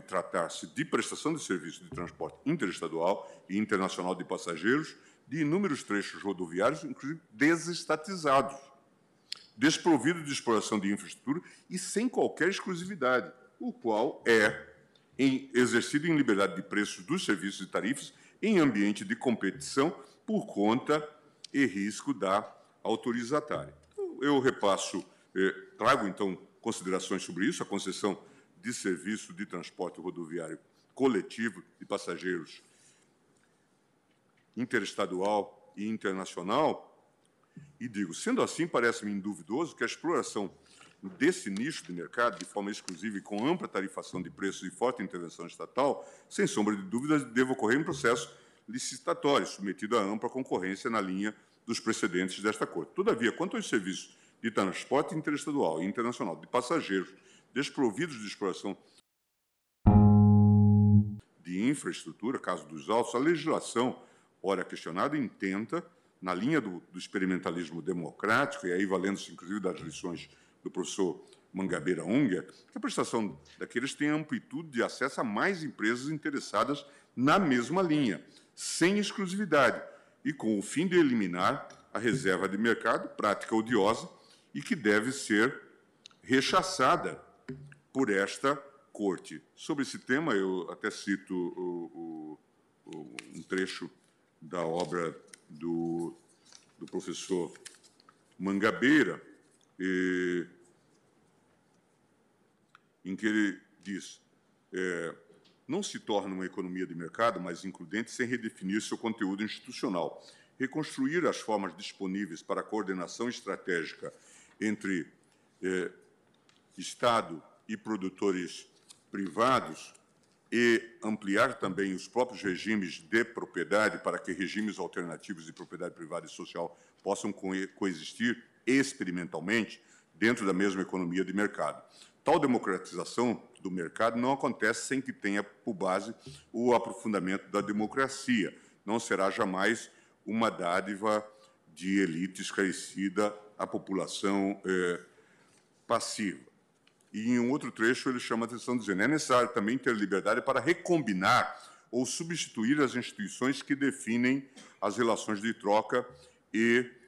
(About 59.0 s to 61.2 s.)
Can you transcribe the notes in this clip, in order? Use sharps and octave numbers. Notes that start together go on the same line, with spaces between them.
G#2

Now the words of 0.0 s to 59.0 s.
tratar-se de prestação de serviço de transporte interestadual e internacional de passageiros, de inúmeros trechos rodoviários, inclusive desestatizados, desprovidos de exploração de infraestrutura e sem qualquer exclusividade, o qual é em, exercido em liberdade de preços dos serviços e tarifas em ambiente de competição por conta e risco da autorizatária. Então, eu repasso, eh, trago então considerações sobre isso, a concessão de serviço de transporte rodoviário coletivo de passageiros interestadual e internacional, e digo, sendo assim, parece-me induvidoso que a exploração desse nicho de mercado, de forma exclusiva e com ampla tarifação de preços e forte intervenção estatal, sem sombra de dúvidas, deva ocorrer em processo licitatório, submetido a ampla concorrência na linha dos precedentes desta Corte. Todavia, quanto aos serviços de transporte interestadual e internacional de passageiros desprovidos de exploração